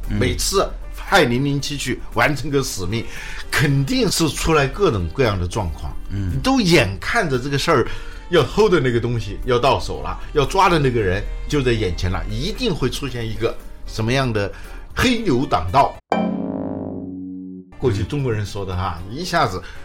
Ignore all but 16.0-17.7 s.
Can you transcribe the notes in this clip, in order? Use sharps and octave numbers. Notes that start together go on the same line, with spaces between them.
G#1 F#2 F#3 A3 D#5 G5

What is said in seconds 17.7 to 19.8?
过去中国人说的哈，一下子。